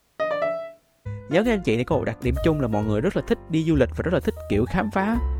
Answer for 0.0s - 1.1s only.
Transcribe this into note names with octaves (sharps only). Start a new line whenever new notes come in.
D#5
D5
E5